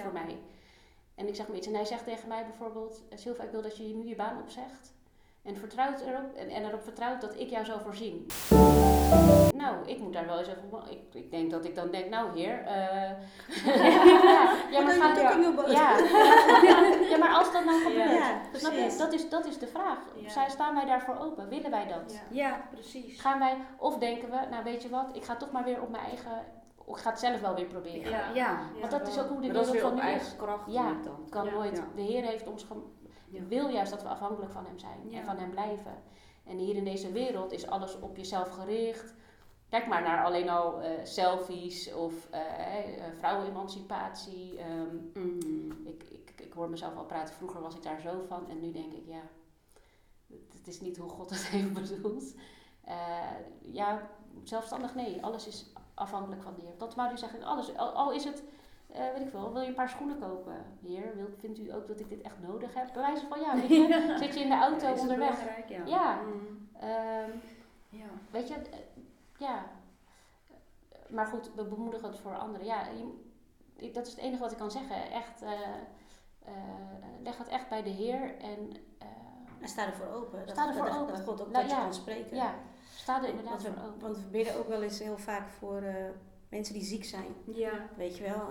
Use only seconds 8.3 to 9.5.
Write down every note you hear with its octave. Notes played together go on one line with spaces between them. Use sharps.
D2 D3 A4
G5
G2 E3 E5
D5